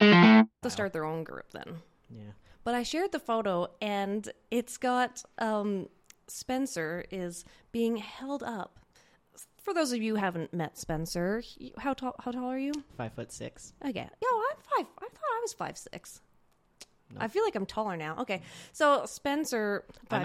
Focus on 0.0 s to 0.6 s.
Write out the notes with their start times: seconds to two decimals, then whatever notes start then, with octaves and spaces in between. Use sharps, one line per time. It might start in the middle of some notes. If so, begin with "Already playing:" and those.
0.01 G#3
0.12 F3
0.23 A2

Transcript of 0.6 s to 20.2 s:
to start their own group then. Yeah. But I shared the photo, and it's got um, Spencer is being held up. For those of you who haven't met Spencer, how tall? How tall are you? Five foot six. Okay. Yo, I'm five. I thought I was five six. I feel like I'm taller now. Okay, so Spencer. I'm